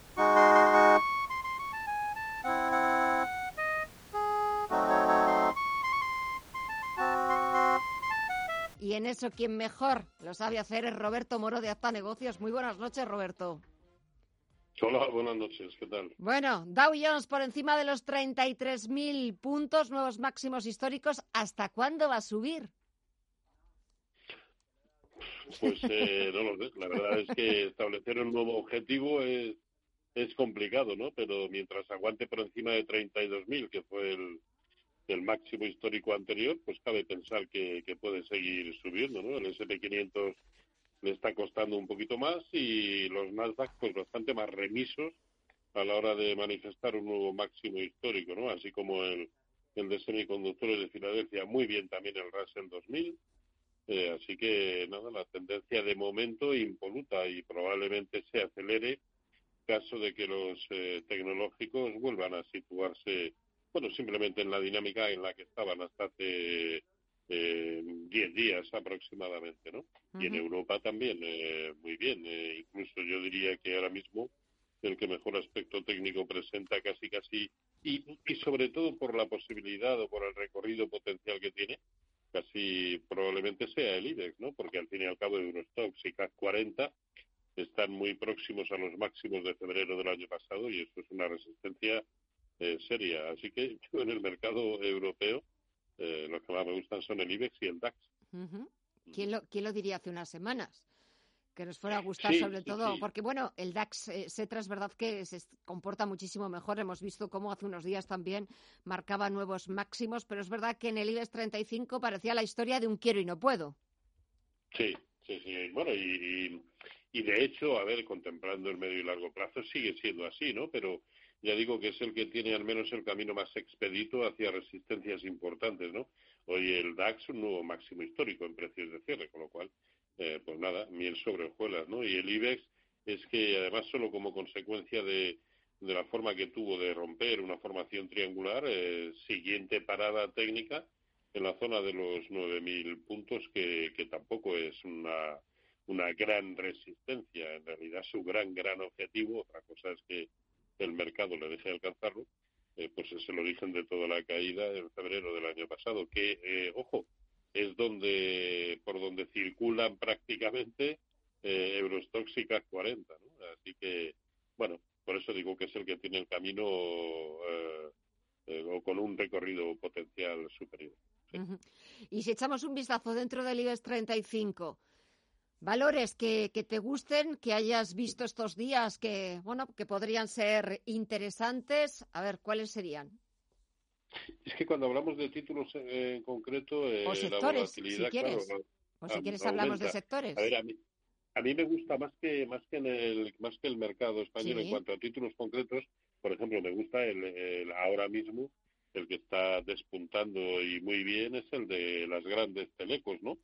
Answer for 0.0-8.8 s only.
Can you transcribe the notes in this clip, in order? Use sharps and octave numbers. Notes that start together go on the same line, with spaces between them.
G#3 D#4 F#4 C#6
C6
C6
C6
C#6
C6
C6
C#6
A5
G#5
A5
C4 E4 F#5
F#5
D#5
G#4
F#3 A3 C4 D#4 F#4
C#5
C#5
C6
C#6
C6
C#6
C6
C6
A5
C6
C4 F#4 A5
C6
C#6
C6
C6
A5
F#5
E5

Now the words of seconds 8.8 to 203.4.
Y en eso quien mejor lo sabe hacer es Roberto Moro de Acta Negocios. Muy buenas noches, Roberto. Hola, buenas noches, ¿qué tal? Bueno, Dow Jones por encima de los 33.000 puntos, nuevos máximos históricos. ¿Hasta cuándo va a subir? Pues eh, no lo sé. La verdad es que establecer un nuevo objetivo es, es complicado, ¿no? Pero mientras aguante por encima de 32.000, que fue el, el máximo histórico anterior, pues cabe pensar que, que puede seguir subiendo, ¿no? El SP500 le está costando un poquito más y los Nasdaq pues bastante más remisos a la hora de manifestar un nuevo máximo histórico, ¿no? Así como el, el de semiconductores de Filadelfia, muy bien también el Russell 2000, eh, así que nada, la tendencia de momento impoluta y probablemente se acelere caso de que los eh, tecnológicos vuelvan a situarse, bueno, simplemente en la dinámica en la que estaban hasta hace eh, 10 días aproximadamente, ¿no? Y en Europa también, eh, muy bien. incluso yo diría que ahora mismo el que mejor aspecto técnico presenta casi casi, y, y sobre todo por la posibilidad o por el recorrido potencial que tiene, casi probablemente sea el IBEX, ¿no? Porque al fin y al cabo Eurostox y CAC 40 están muy próximos a los máximos de febrero del año pasado y eso es una resistencia eh, seria. Así que yo en el mercado europeo eh, lo que más me gustan son el IBEX y el DAX. ¿Quién, lo, ¿Quién lo diría hace unas semanas? Que nos fuera a gustar sobre todo, porque bueno, el DAX eh, Setra es verdad que se comporta muchísimo mejor. Hemos visto cómo hace unos días también marcaba nuevos máximos, pero es verdad que en el IBEX 35 parecía la historia de un quiero y no puedo. Sí, sí, sí. Bueno, y, y, de hecho, a ver, contemplando el medio y largo plazo, sigue siendo así, ¿no? Pero ya digo que es el que tiene al menos el camino más expedito hacia resistencias importantes, ¿no? Hoy el DAX un nuevo máximo histórico en precios de cierre, con lo cual eh, pues nada, miel sobre hojuelas, ¿no? Y el IBEX es que además solo como consecuencia de, de la forma que tuvo de romper una formación triangular, eh, siguiente parada técnica en la zona de los 9.000 puntos, que, que tampoco es una, una gran resistencia. En realidad, su gran, gran objetivo, otra cosa es que el mercado le deje alcanzarlo, eh, pues es el origen de toda la caída en febrero del año pasado, que, eh, ojo, es donde por donde circulan prácticamente eh, Eurostox 40, ¿no? Así que, bueno, por eso digo que es el que tiene el camino eh, eh, o con un recorrido potencial superior. Y si echamos un vistazo dentro del IBEX 35, valores que, que, te gusten, que hayas visto estos días, que, bueno, que podrían ser interesantes, a ver, ¿cuáles serían? Es que cuando hablamos de títulos en, concreto, eh, o sectores, si quieres. o si quieres hablamos de sectores. A ver, a mí, a mí me gusta más que más que en el más que el mercado español en cuanto a títulos concretos. Por ejemplo, me gusta el, ahora mismo el que está despuntando y muy bien es el de las grandes telecos, ¿no?